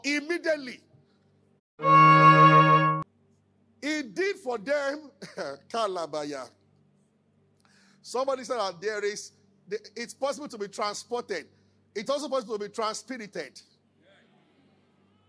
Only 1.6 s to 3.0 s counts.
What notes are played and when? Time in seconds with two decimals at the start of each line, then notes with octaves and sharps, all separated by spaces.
1.84 D#3 C#5